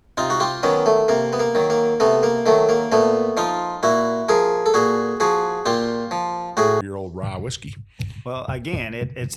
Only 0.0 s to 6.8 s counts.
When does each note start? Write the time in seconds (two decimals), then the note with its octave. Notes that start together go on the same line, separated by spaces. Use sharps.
0.17 C3 D#4 F4
0.30 F#4
0.40 F4 G4
0.63 D#3 F#3 B3 C#4
0.86 A3
1.08 C3 A#3
1.33 B3
1.40 A#3
1.55 D#3 F#3
1.70 A#3
2.00 C3 A3 B3
2.23 A#3
2.46 D#3 F#3 A3
2.69 A#3
2.92 A#2 A3 B3
3.37 F3 D#4 F4
3.83 A#2 E4 F#4
4.29 F3 G#4 A#4
4.66 A4
4.74 A#2 F#4 G#4
5.20 F3 F#4 G#4
5.66 A#2 F4 G4
6.11 F3
6.57 A2 F#4 G#4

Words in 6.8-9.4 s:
year old rye whiskey. Well, again, it, it's